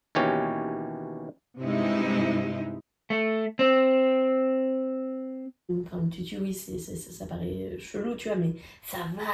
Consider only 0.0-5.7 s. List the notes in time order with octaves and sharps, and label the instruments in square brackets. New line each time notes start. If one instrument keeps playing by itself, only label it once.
[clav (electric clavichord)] D#2 B2 E3 C#4 G4 C#5
[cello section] G2 C3 G#3 D#4 E4
[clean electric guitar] A3
C4